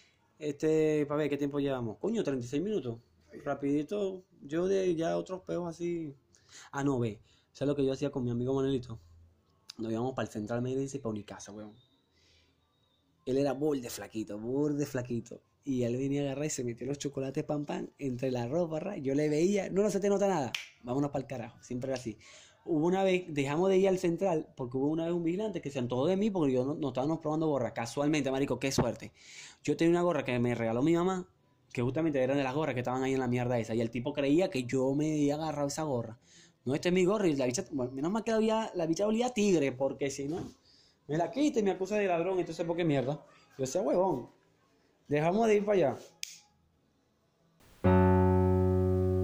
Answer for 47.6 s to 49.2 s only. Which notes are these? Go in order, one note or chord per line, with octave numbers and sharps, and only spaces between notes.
F#2 E5 A5 A#5